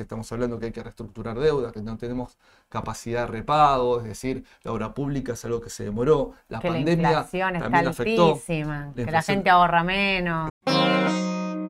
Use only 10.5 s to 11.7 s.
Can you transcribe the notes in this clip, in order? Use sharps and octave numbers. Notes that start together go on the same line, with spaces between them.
D#2 F#3 C4
D#4